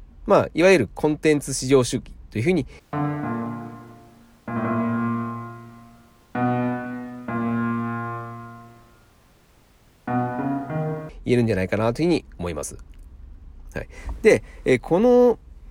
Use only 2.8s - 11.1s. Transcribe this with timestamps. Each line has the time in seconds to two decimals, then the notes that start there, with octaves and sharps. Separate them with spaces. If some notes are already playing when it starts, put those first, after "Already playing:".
2.93 D3
3.23 A#2
4.48 A#2
4.56 A2
4.65 A#2
6.35 B2
7.28 A#2
10.07 B2
10.39 C#3
10.69 D#3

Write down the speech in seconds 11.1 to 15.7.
言えるんじゃないかなというふうに思います。はい。で、えこの、